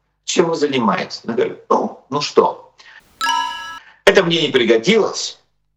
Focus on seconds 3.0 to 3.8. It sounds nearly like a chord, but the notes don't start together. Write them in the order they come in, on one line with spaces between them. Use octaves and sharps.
E6 G#6 A#5 B5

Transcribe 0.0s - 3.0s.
чем вы занимаетесь, она говорит, ну, ну что,